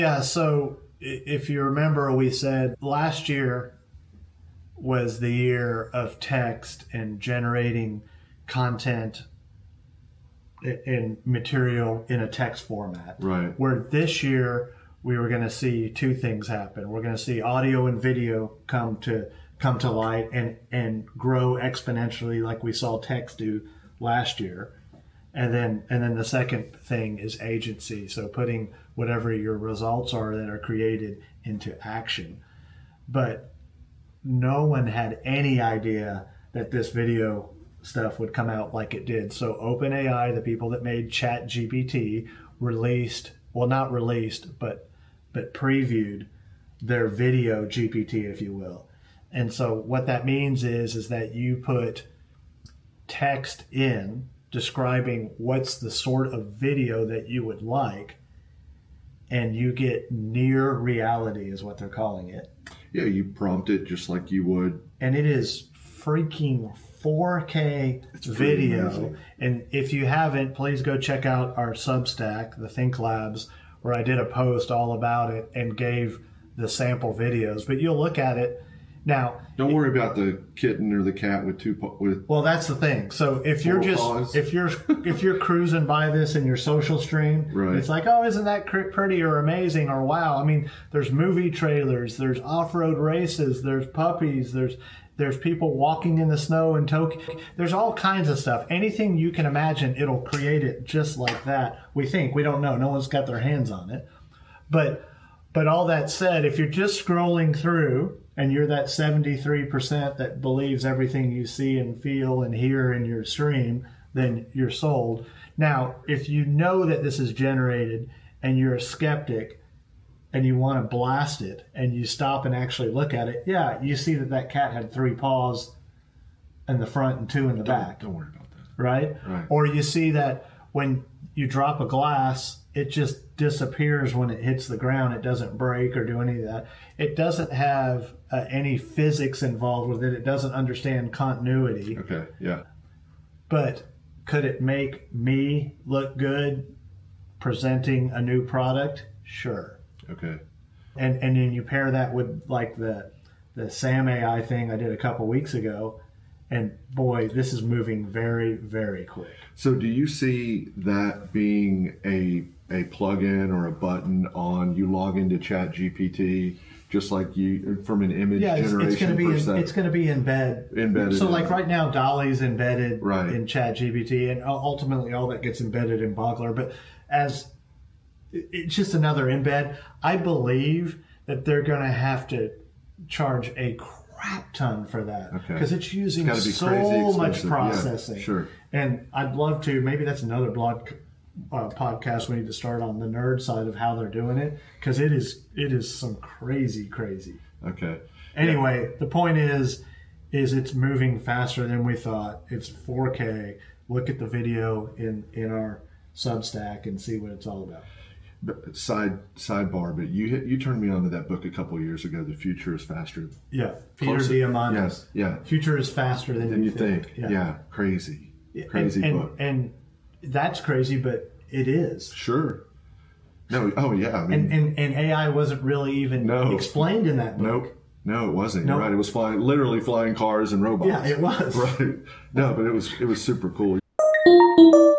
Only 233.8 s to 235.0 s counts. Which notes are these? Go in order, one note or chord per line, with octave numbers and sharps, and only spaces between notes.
D#5
A#6
F4
A#5
E4
D5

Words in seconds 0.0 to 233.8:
Yeah. So if you remember, we said last year was the year of text and generating content i- and material in a text format. Right. Where this year we were going to see two things happen. We're going to see audio and video come to come to light and and grow exponentially like we saw text do last year. And then and then the second thing is agency. So putting whatever your results are that are created into action. But no one had any idea that this video stuff would come out like it did. So OpenAI, the people that made ChatGPT, released well not released, but but previewed their video GPT, if you will. And so what that means is is that you put text in describing what's the sort of video that you would like and you get near reality is what they're calling it Yeah, you prompt it just like you would. and it is freaking 4K pretty video. And if you haven't, please go check out our Substack, the Think Labs, where I did a post all about it and gave the sample videos. But you'll look at it now. Don't worry about the kitten or the cat with two with. Well, that's the thing. So if you're just paws. if you're if you're cruising by this in your social stream, Right. it's like, oh, isn't that pretty or amazing or wow? I mean, there's movie trailers, there's off-road races, there's puppies, there's there's people walking in the snow in Tokyo. There's all kinds of stuff. Anything you can imagine, it'll create it just like that. We think we don't know. No one's got their hands on it, but but all that said, if you're just scrolling through and you're that 73% that believes everything you see and feel and hear in your stream, then you're sold. Now, if you know that this is generated and you're a skeptic and you want to blast it and you stop and actually look at it, yeah, you see that that cat had three paws in the front and two in the back Don't worry about that. right? Right. Or you see that when you drop a glass, it just disappears when it hits the ground. It doesn't break or do any of that. It doesn't have uh, any physics involved with it. It doesn't understand continuity. Okay. Yeah. But could it make me look good presenting a new product? Sure. Okay. And and then you pair that with like the the Sam AI thing I did a couple weeks ago, and boy, this is moving very very quick. So, do you see that being a a plugin or a button on you log into Chat GPT, just like you from an image Yeah, it's, generation it's going to be in, perspective? it's going to be embed. Embedded So like right now, DALL-E's embedded Right. in ChatGPT, and ultimately all that gets embedded in Boggler. But as it's just another embed, I believe that they're going to have to charge a crap ton for that Okay. because it's using It's so much expensive. Yeah, processing. sure. And I'd love to. Maybe that's another blog uh, podcast we need to start on the nerd side of how they're doing it because it is it is some crazy crazy. okay. Anyway, the point is, is it's moving faster than we thought. It's 4K. Look at the video in in our Substack and see what it's all about. But side sidebar, but you hit, you turned me on to that book a couple years ago. The future is faster Yeah, Peter Closer. Diamandis. Yes, yeah. Future is faster than, than you think. Yeah, Yeah, crazy, crazy and, book. And, and that's crazy, but it is. sure. No. Oh yeah. I mean, And, and and AI wasn't really even No. explained in that book. nope. No, it wasn't. Nope. You're right. It was flying, literally flying cars and robots. Yeah, it was. Right. No, but it was it was super cool.